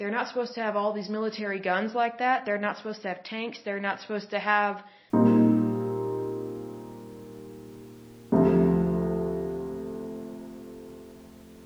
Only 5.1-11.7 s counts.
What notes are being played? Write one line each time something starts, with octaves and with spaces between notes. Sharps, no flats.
A#2 G3 C4 D#4
D2 C3 F3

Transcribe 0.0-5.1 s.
They're not supposed to have all these military guns like that. They're not supposed to have tanks. They're not supposed to have